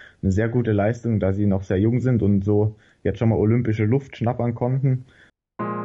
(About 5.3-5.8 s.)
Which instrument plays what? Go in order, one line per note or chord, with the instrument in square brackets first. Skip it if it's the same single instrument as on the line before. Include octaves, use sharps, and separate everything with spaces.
[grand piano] A#2 F3 G#3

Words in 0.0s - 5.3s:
eine sehr gute Leistung, da sie noch sehr jung sind und so jetzt schon mal olympische Luft schnappern konnten.